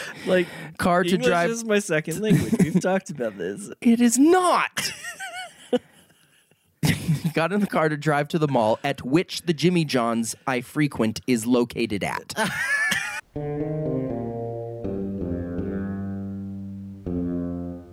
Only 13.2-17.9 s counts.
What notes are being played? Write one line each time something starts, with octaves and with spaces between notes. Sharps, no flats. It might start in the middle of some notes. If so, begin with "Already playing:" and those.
D3
D#3
C3
A#2
G2
F2
G2
F2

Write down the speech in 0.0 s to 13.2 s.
Like Car to English drive is my second language. We've talked about this. It is not. Got in the car to drive to the mall at which the Jimmy John's I frequent is located at.